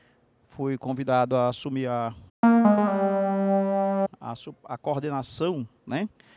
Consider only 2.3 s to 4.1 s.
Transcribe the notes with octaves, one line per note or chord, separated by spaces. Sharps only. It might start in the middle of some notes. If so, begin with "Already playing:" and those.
A#3
G#3
G#3
G3